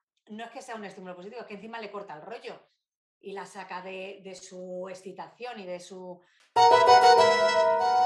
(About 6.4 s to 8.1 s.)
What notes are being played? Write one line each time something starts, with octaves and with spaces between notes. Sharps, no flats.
A#4 F#5 A#5
B4 E5 B5
B4 F#5 B5
A#4 F#5 A#5
B4 E5 B5
F#5